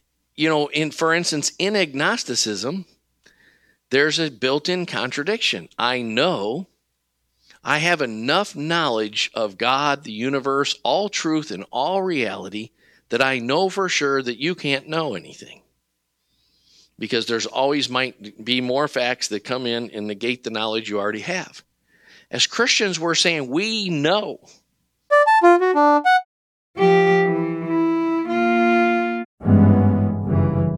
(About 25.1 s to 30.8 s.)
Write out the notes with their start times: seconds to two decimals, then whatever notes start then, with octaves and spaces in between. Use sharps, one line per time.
25.11 D5
25.27 A5
25.43 F4
25.60 F#4
25.75 D4
26.05 F#5
26.77 F3 G4
27.25 E3
27.69 E4
28.26 A#3 F4
29.43 G#1 G2 E3 G#3 B3 C#4
30.25 G1 F#2 C#3 E3